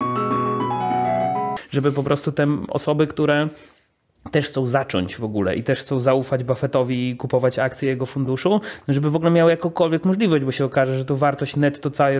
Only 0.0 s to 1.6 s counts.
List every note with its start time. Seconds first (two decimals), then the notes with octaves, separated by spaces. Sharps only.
0.01 B2 C#6
0.16 G#3 E6
0.31 B2 C#6
0.45 G#3 C#6
0.60 B2 B5
0.70 G#5
0.75 F#3 F#5
0.90 B2 F#5
1.05 F#3 E5
1.20 C#3 F#5
1.35 G#3 B5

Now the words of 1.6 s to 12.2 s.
żeby po prostu te osoby, które też chcą zacząć w ogóle i też chcą zaufać Buffettowi i kupować akcje jego funduszu, no żeby w ogóle miał jakąkolwiek możliwość, bo się okaże, że to wartość netto całej